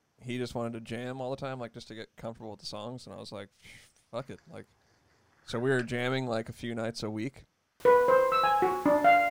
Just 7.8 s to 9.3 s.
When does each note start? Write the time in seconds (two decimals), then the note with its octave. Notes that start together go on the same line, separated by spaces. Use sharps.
7.85 B4
8.08 C5
8.32 E6
8.44 G#5
8.62 F#4
8.86 D4
9.04 F5